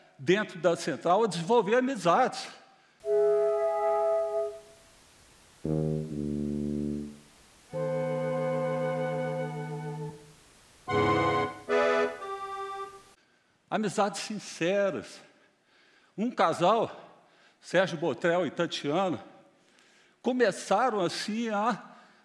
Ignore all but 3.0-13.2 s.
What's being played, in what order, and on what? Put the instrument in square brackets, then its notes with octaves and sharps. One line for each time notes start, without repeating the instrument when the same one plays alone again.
[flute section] G#4 E5
[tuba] D#2
D2
[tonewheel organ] D#3 A4 [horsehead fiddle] B3 F#5 [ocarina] C5
[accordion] E2 G#2 C#3 E3 F#5 C6
B3 G#4 B4 D5 E5
G4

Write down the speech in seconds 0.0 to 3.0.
dentro da central, a desenvolver amizades,